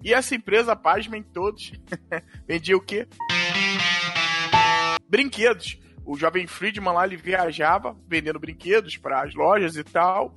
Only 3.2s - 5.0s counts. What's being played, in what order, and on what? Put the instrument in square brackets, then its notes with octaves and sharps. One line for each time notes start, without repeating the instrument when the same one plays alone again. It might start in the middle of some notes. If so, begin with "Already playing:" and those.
Already playing: [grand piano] A#5
[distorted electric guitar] F3
G3
F3
E3
[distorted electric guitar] E3 [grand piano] A5